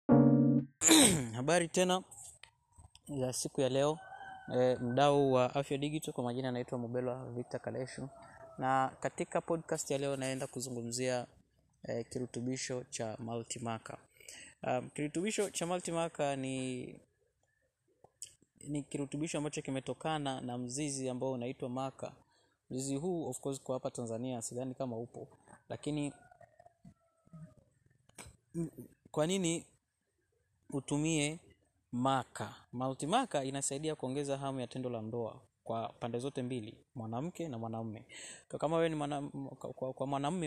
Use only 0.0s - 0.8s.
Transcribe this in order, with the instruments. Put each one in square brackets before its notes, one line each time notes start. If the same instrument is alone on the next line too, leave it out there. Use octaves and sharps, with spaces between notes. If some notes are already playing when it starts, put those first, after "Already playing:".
[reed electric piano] C#3 A#3 B3 C#4 D4